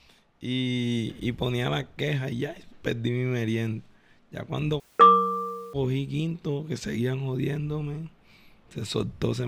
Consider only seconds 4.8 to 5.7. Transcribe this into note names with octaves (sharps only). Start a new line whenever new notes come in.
A#4 D6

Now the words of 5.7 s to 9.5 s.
cogí quinto, que seguían jodiéndome, se soltó, se